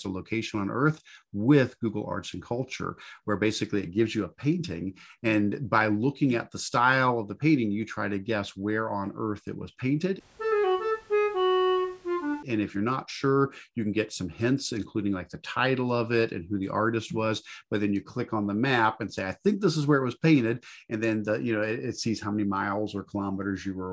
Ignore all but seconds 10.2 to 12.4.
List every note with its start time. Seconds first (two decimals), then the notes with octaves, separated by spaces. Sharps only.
10.40 A4
10.52 G#4
10.64 F#4
10.79 A4
11.10 G#4
11.34 F#4
12.05 F4
12.21 D4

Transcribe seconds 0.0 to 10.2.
a location on Earth, with Google Arts and Culture, where basically it gives you a painting. And by looking at the style of the painting, you try to guess where on Earth it was painted.